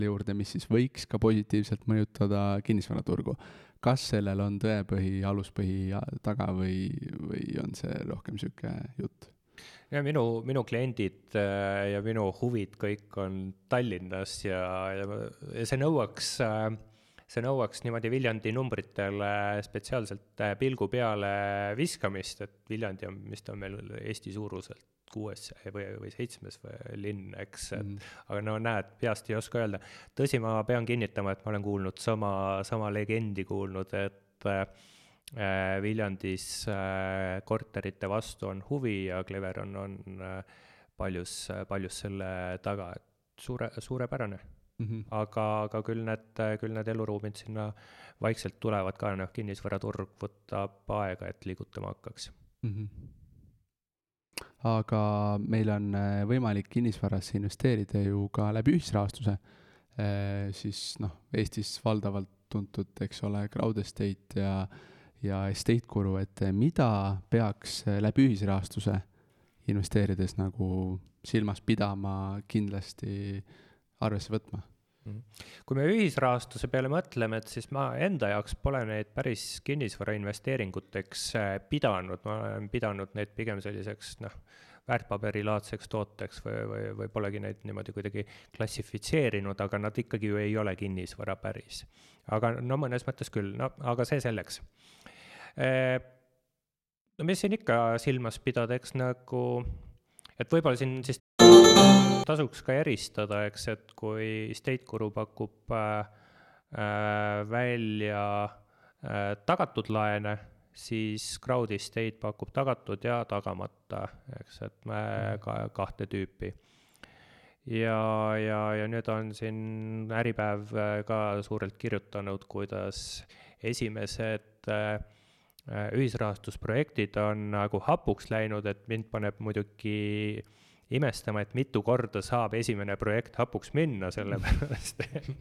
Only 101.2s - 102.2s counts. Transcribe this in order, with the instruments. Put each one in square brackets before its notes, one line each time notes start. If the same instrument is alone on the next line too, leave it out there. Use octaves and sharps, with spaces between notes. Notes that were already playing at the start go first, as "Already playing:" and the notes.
[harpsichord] A#2 F3 A4
G4
A4
C3 G3 G4